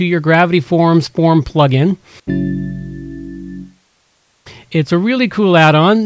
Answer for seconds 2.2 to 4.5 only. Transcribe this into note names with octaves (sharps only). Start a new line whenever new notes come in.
A1 C#3 F#3 C#4 E4 A6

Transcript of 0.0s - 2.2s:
your Gravity Forms form plugin.